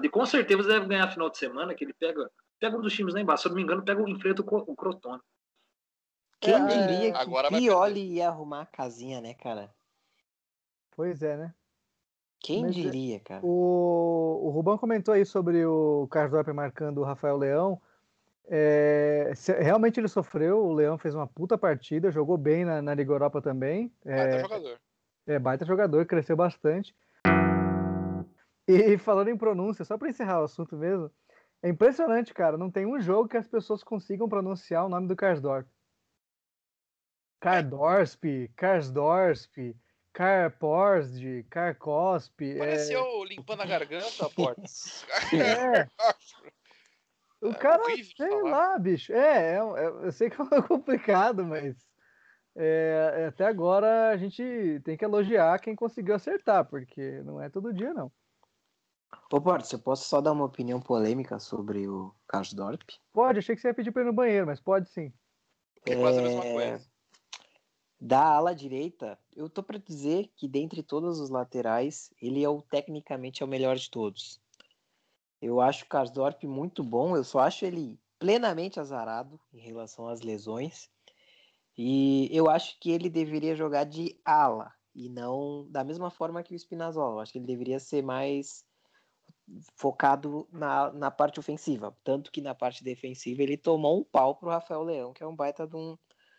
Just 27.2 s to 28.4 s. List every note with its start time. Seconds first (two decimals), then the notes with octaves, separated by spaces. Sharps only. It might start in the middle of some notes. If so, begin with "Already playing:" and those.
27.25 F#2 E3